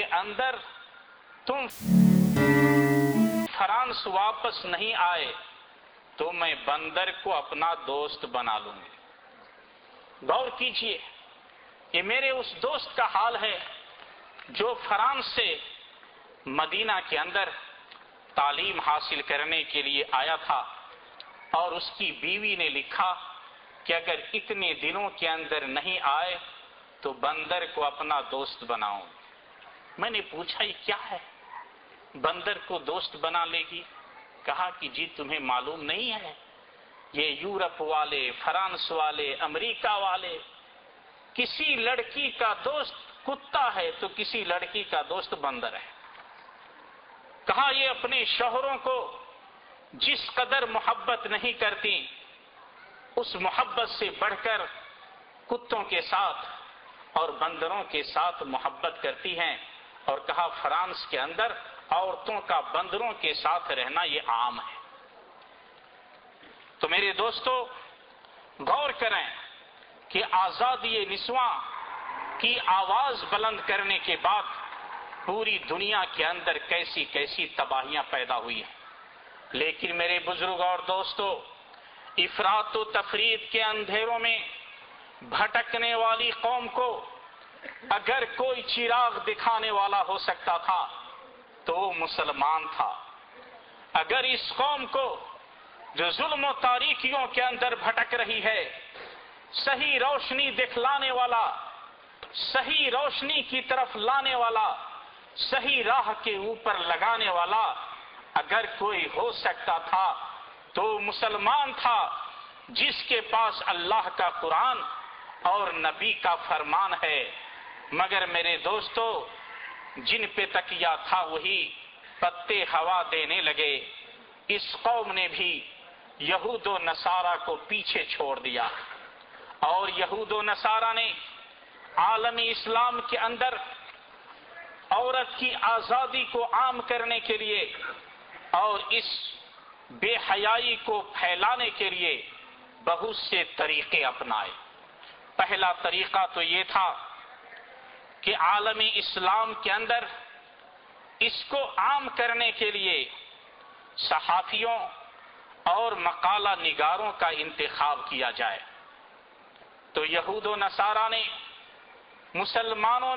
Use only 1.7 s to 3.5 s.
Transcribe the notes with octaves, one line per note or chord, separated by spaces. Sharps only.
D2 F#3
C#3 D4
A3 E4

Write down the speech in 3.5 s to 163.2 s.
فرانس واپس نہیں آئے، تو میں بندر کو اپنا دوست بنا لوں گی۔ غور کیجیے یہ میرے اس دوست کا حال ہے جو فرانس سے مدینہ کے اندر تعلیم حاصل کرنے کے لیے آیا تھا اور اس کی بیوی نے لکھا کہ اگر اتنے دنوں کے اندر نہیں آئے تو بندر کو اپنا دوست بناؤں میں نے پوچھا، یہ کیا ہے؟ بندر کو دوست بنا لے گی؟ کہا کہ جی تمہیں معلوم نہیں ہے، یہ یورپ والے، فرانس والے، امریکہ والے، کسی لڑکی کا دوست کتا ہے تو کسی لڑکی کا دوست بندر ہے۔ کہا یہ اپنے شوہروں کو جس قدر محبت نہیں کرتی، اس محبت سے بڑھ کر کتوں کے ساتھ اور بندروں کے ساتھ محبت کرتی ہیں۔ اور کہا فرانس کے اندر عورتوں کا بندروں کے ساتھ رہنا یہ عام ہے۔ تو میرے دوستو، غور کریں کہ آزادی نسواں کی آواز بلند کرنے کے بعد پوری دنیا کے اندر کیسی کیسی تباہیاں پیدا ہوئی ہیں۔ لیکن میرے بزرگ اور دوستو افراد و تفرید کے اندھیروں میں بھٹکنے والی قوم کو اگر کوئی چراغ دکھانے والا ہو سکتا تھا تو وہ مسلمان تھا۔ اگر اس قوم کو جو ظلم و تاریخیوں کے اندر بھٹک رہی ہے، صحیح روشنی دکھلانے والا، صحیح روشنی کی طرف لانے والا صحیح راہ کے اوپر لگانے والا اگر کوئی ہو سکتا تھا تو مسلمان تھا جس کے پاس اللہ کا قرآن اور نبی کا فرمان ہے۔ مگر میرے دوستو، جن پہ تکیا تھا وہی پتے ہوا دینے لگے۔ اس قوم نے بھی یہود و نصارہ کو پیچھے چھوڑ دیا۔ اور یہود و نصارہ نے عالمی اسلام کے اندر عورت کی آزادی کو عام کرنے کے لیے اور اس بے حیائی کو پھیلانے کے لیے بہت سے طریقے اپنائے۔ پہلا طریقہ تو یہ تھا کہ عالمی اسلام کے اندر اس کو عام کرنے کے لیے صحافیوں اور مقالہ نگاروں کا انتخاب کیا جائے۔ تو یہود و نصارہ نے مسلمانوں